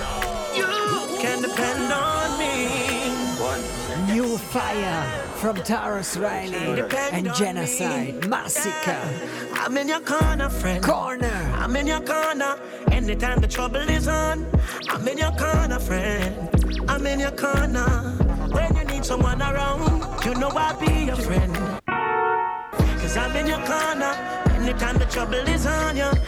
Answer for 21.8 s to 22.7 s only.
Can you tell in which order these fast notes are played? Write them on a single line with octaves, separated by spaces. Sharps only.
F#4 A#4 A4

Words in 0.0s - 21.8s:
You can depend on me. New Fire from Tarrus Riley and Genocide Masicka. I'm in your corner, friend. Corner. I'm in your corner. Anytime the trouble is on, I'm in your corner, friend. I'm in your corner. When you need someone around, you know I'll be your friend.